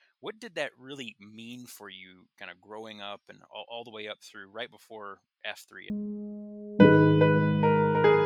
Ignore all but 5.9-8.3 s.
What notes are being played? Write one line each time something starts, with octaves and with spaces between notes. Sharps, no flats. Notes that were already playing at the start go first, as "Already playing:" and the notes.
Already playing: G#3
G#2 D#3 G#3 B4
B4
A#4
A#4
G#4